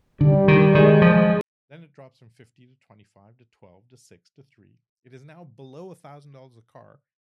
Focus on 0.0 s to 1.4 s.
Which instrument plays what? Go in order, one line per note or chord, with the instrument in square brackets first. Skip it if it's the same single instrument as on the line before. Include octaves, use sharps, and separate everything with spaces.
[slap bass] D3 [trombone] G3
[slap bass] D#3
[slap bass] D#3 [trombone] G#3
[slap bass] F3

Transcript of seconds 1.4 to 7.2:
Then it drops from 50 to 25 to 12 to 6 to 3. It is now below $1,000 a car